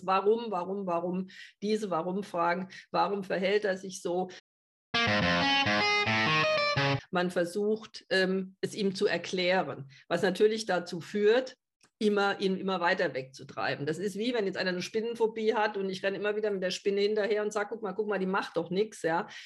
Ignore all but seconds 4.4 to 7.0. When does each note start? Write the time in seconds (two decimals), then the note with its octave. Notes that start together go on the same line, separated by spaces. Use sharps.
4.95 A#3
5.07 G#2
5.22 F2
5.41 C#4
5.66 G#2
5.81 G#4
6.07 A2
6.26 D#3
6.44 D#5
6.58 D5
6.77 C#3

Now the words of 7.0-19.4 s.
Man versucht, ähm, es ihm zu erklären, was natürlich dazu führt, immer ihn immer weiter wegzutreiben. Das ist wie wenn jetzt einer eine Spinnenphobie hat und ich renne immer wieder mit der Spinne hinterher und sage, guck mal, guck mal, die macht doch nichts, ja.